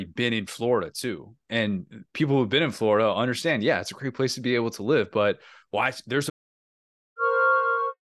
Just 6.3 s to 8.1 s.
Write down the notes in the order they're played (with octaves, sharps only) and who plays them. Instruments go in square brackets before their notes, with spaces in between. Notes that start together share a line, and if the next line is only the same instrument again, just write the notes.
[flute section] A#4 C5 C#6 F6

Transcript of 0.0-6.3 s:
been in Florida too. And people who've been in Florida understand, yeah, it's a great place to be able to live, but why there's